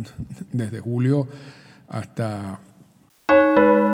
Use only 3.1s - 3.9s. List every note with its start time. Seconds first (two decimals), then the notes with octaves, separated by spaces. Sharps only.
3.29 D#4 C#5
3.57 G#3 B4